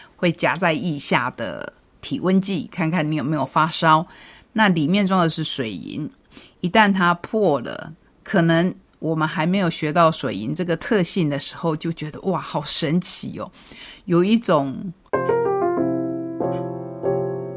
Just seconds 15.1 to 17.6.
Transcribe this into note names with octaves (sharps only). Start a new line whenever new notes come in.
C3 F3 C4 C5
A#4
G4
F4
C3 F3 C4 E4
C3 F3 C4 G4 C#5
C3 F3 C4 G4 C#5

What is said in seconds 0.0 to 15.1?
会夹在腋下的。体温计，看看你有没有发烧。那里面装的是水银，一旦它破了，可能我们还没有学到水银这个特性的时候，就觉得哇，好神奇哦！有一种